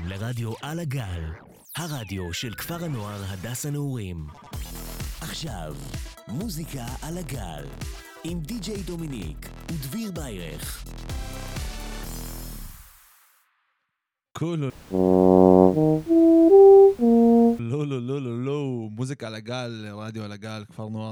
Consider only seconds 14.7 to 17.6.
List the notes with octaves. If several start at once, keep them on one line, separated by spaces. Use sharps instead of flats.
F#2
D#3
E4
G4
A#3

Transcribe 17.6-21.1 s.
לא לא לא לא לא, מוזיקה על הגל, רדיו על הגל, כפר נוער